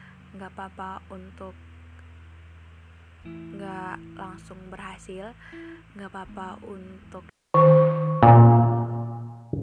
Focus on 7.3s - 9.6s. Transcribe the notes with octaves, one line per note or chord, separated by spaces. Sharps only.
D#3
A#2